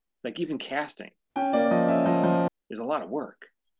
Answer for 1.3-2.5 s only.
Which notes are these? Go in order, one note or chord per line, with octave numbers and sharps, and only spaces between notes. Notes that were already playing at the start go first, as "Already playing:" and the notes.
C#4 G5
A#3 D5
F3 D#5
C#4 E5
F3 D#5
F3